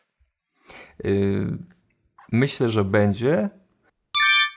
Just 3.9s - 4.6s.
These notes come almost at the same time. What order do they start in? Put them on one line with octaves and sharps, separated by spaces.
D6 C#7 A6 G6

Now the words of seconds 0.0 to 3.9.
Yy, myślę, że będzie,